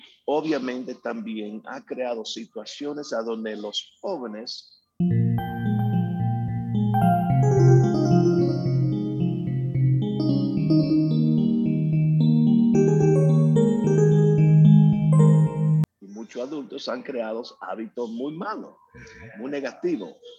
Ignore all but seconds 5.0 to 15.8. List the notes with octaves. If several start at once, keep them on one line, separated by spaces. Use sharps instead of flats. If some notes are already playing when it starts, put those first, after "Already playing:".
Already playing: F3
A#2
A#2 G5
G#3
G5
F3
A#2
A#2
G#3
G5
F3 F5
C3
G#4
G4
C3 F4
G4
G#3 F4
D#4
F4
F3
F4
D#4
C3 C#4
D#4
C3
G#3
F3
C3
C3
G#3
D#4
G3 C#4
D#3
D#4
D#3 C#4
D#4
A#3
G3
D#3
D#3
A#3
G3
D#3 G4
G#4
D#3 G4
C#5
A#3
G#3 A#4
D#3 G4
G#4
G#3
D#3
G#3
D#3
C5
G#3 A#4
D#3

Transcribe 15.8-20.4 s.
y muchos adultos han creado hábitos muy malos, muy negativos.